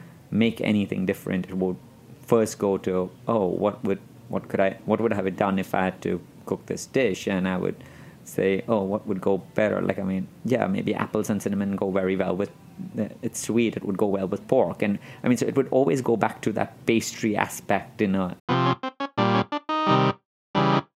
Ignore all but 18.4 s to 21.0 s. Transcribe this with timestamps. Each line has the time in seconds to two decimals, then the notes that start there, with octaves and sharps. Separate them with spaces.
18.49 C3 F3 B3
18.66 C#4
18.83 C4
19.00 C#4
19.18 A#2 G3 D4
19.35 C#4
19.52 D4
19.69 D#4
19.87 C3 D#3 G3
20.55 C#3 E3 G3 D4
20.72 D#4